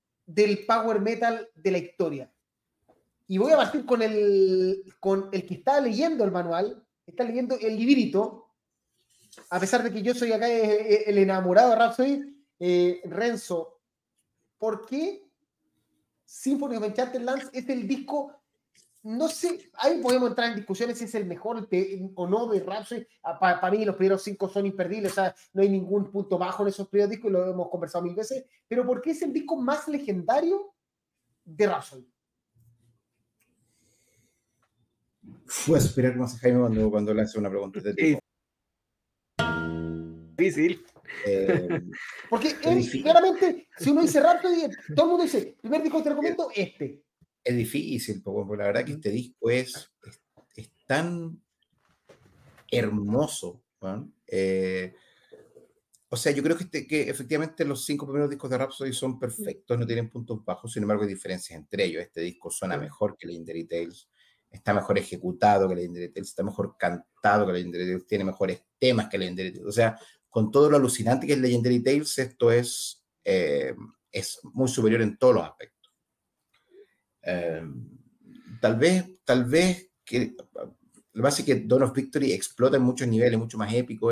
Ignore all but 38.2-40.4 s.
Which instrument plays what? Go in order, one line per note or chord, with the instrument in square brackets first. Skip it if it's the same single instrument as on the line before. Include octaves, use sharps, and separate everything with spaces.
[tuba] E2 [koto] A#3